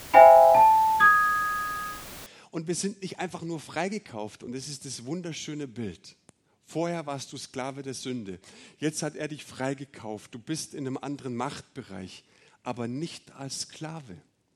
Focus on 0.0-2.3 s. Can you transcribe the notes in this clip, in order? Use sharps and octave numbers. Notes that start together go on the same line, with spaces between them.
C5 E5 G5 G#5 B5
A5
D#6 G#6